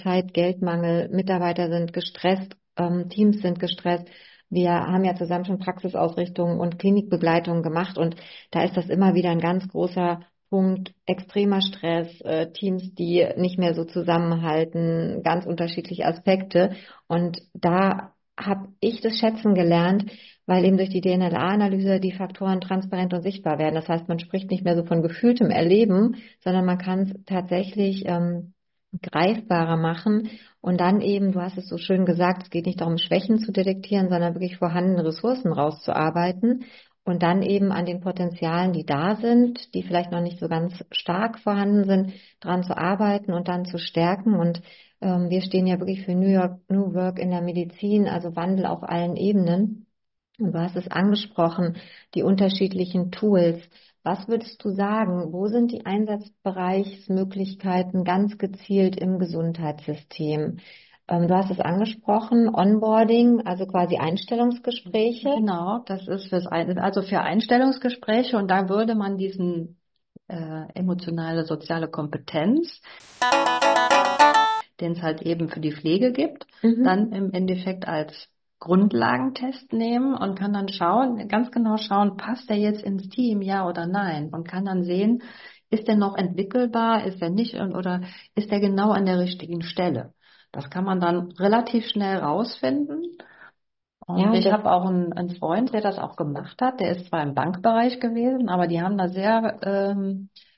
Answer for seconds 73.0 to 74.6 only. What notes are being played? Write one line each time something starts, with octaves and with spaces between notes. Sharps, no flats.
B3
E3 A3 C#4
B3
E3 A3 C#4
B3
B2 G3 B3 C#4
C#4
D3 A3 D4
A4